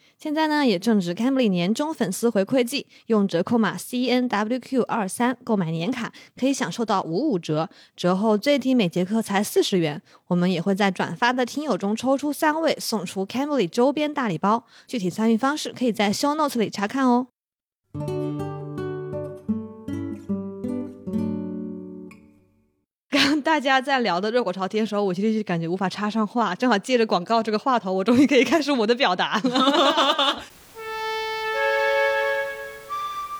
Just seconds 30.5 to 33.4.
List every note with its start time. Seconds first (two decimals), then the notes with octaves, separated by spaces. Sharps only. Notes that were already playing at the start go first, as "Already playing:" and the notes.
30.77 A4
31.54 C#5
32.90 D6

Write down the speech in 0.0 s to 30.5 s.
现在呢，也正值 Cambly 年终粉丝回馈季，用折扣码 C N W Q 二三购买年卡，可以享受到五五折，折后最低每节课才四十元。我们也会在转发的听友中抽抽出三位，送出 Cambly 周边大礼包。具体参与方式可以在 Show Notes 里查看哦。大家在聊的热火朝天的时候，我其实就感觉无法插上话，正好借着广告这个话头，我终于可以开始我的表达了。